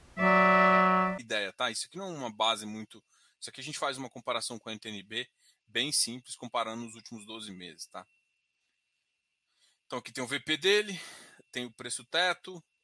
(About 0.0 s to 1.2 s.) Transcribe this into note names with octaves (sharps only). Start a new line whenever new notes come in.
F#3 D5 E5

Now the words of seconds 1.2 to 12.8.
ideia, tá? Isso aqui não é uma base muito. Isso aqui a gente faz uma comparação com a NTNB bem simples, comparando os últimos 12 meses, tá? Então aqui tem o VP dele, tem o preço teto,